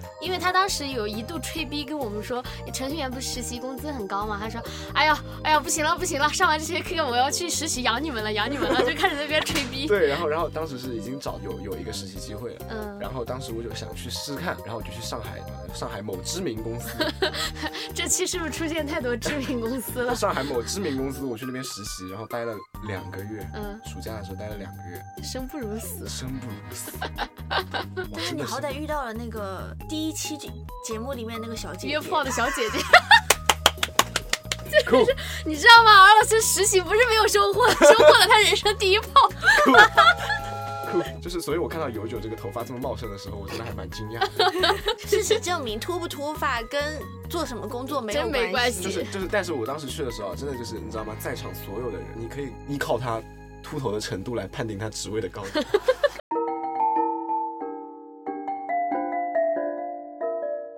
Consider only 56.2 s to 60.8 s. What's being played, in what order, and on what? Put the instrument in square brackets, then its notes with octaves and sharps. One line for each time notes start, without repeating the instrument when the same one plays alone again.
[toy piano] E4 A#4 A#5
G5
G5
G5
A5
E4 A#4 A5
A5
D4 G4 A#4 G5
D4 G4 A#4 G5
G5
F5
D4 F4 C5 G5
F5
E5
D4 F4 C5 D5
F5
F4 A#4 E5
D5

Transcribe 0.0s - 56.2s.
因为他当时有一度吹逼跟我们说，程序员不是实习工资很高吗？他说，哎呀，哎呀，不行了，不行了，上完这些课我要去实习养你们了，养你们了，就开始在那边吹逼。对，然后然后当时是已经找有有一个实习机会了。嗯，然后当时我就想去试试看，然后我就去上海，呃上海某知名公司，这期是不是出现太多知名公司了？上海某知名公司，我去那边实习，然后待了两个月，嗯，暑假的时候待了两个月，生不如死。生不如死。但是你好歹遇到了那个第一期节节目里面那个小姐姐，约炮的小姐姐，酷你知道吗？敖老师实习不是没有收获， 收获了他人生第一炮。酷，就是所以我看到有九这个头发这么茂盛的时候，我真的还蛮惊讶。事实证明秃不秃发跟做什么工作没有真没关系就是就是，但是我当时去的时候啊，真的就是你知道吗？在场所有的人，你可以依靠他秃头的程度来判定他职位的高低，